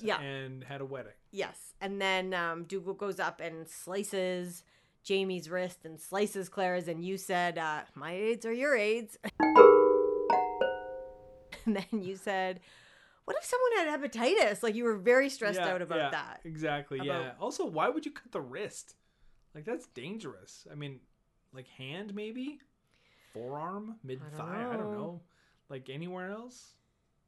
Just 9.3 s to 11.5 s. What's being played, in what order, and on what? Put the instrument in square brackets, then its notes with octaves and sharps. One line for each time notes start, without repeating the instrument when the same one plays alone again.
[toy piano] D#4 G5
G4 G#4 A#4 B4 G5 B5
F#5 A#5
C5